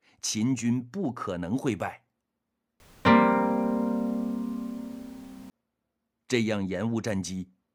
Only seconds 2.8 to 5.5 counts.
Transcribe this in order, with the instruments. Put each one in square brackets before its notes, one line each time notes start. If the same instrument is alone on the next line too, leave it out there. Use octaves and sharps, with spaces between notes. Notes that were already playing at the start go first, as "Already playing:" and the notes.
[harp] G3 A#3 C4